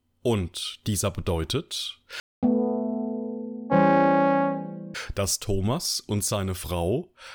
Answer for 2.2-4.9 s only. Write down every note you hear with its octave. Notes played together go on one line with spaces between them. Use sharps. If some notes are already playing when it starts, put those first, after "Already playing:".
A3 B3
E3 G3 C#4 C5